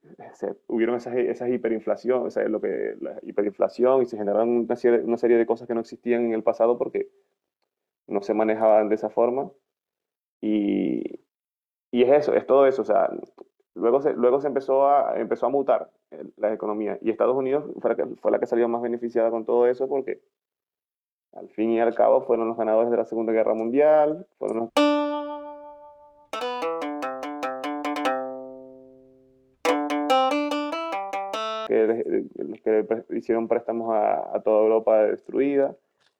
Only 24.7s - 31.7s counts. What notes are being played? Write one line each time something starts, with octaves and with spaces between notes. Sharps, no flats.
D4
A3
B3
E3
D3
C3
D3
C3
D3
D3
D3
C3
E3
D3
D3
C4
D4
D4
E4
G3
G3
A3